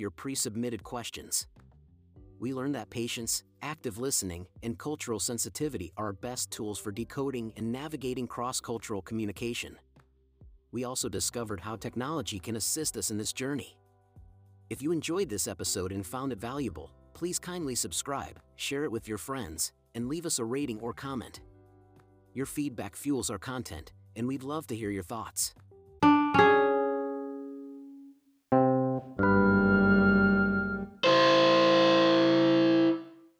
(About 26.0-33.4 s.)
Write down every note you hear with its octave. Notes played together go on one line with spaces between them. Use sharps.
D4
C#4 G#4
C3 C4
F#1 G2 G3 B4 F6
E4 C5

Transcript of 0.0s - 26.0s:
your pre submitted questions. We learned that patience, active listening, and cultural sensitivity are our best tools for decoding and navigating cross cultural communication. We also discovered how technology can assist us in this journey. If you enjoyed this episode and found it valuable, please kindly subscribe, share it with your friends, and leave us a rating or comment. Your feedback fuels our content, and we'd love to hear your thoughts.